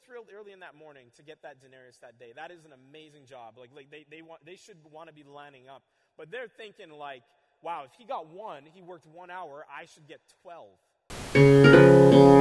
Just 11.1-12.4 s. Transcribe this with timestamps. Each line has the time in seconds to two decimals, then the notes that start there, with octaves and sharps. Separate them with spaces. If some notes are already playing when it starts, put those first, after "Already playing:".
11.35 C#3 C#5
11.64 A#4
11.73 F3 B4
12.12 C#3